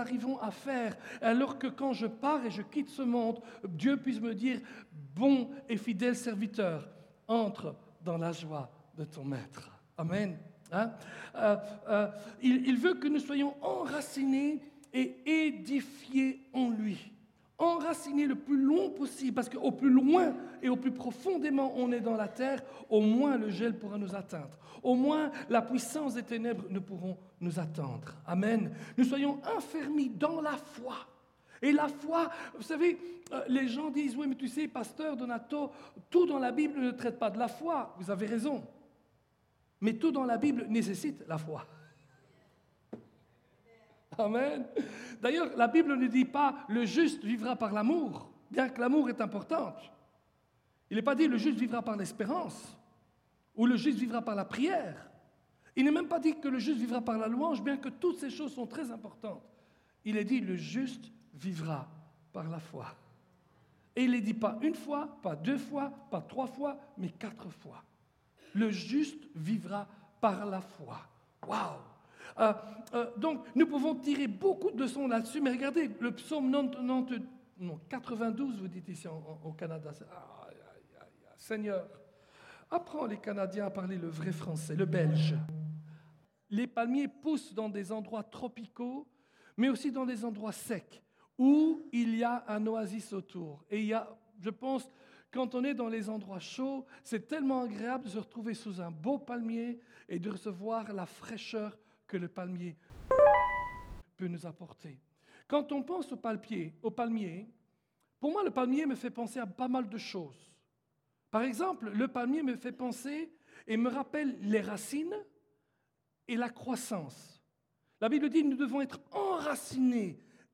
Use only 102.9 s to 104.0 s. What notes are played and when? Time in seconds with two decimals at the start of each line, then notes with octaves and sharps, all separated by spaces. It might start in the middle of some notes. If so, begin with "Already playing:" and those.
103.11 C5
103.19 D5
103.26 G#5
103.34 B5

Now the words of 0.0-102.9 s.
arrivons à faire alors que quand je pars et je quitte ce monde, Dieu puisse me dire, bon et fidèle serviteur, entre dans la joie de ton maître. Amen. Hein? Euh, euh, il, veut que nous soyons enracinés et édifiés en lui. Enracinés le plus long possible, parce qu'au plus loin et au plus profondément on est dans la terre, au moins le gel pourra nous atteindre. Au moins la puissance des ténèbres ne pourront nous atteindre. Amen. Nous soyons enfermés dans la foi. Et la foi, vous savez, euh, les gens disent, oui, mais tu sais, pasteur Donato, tout dans la Bible ne traite pas de la foi. Vous avez raison. Mais tout dans la Bible nécessite la foi. Amen. D'ailleurs, la Bible ne dit pas le juste vivra par l'amour, bien que l'amour est important. Il n'est pas dit le juste vivra par l'espérance ou le juste vivra par la prière. Il n'est même pas dit que le juste vivra par la louange, bien que toutes ces choses sont très importantes. Il est dit le juste vivra par la foi. Et il ne dit pas une fois, pas deux fois, pas trois fois, mais quatre fois. Le juste vivra par la foi. Waouh euh, euh, Donc, nous pouvons tirer beaucoup de leçons là-dessus, mais regardez, le psaume 92, vous dites ici au Canada, Seigneur, Apprends les Canadiens à parler le vrai français, le belge. Les palmiers poussent dans des endroits tropicaux, mais aussi dans des endroits secs, où il y a un oasis autour. Et il y a, je pense, quand on est dans les endroits chauds, c'est tellement agréable de se retrouver sous un beau palmier et de recevoir la fraîcheur que le palmier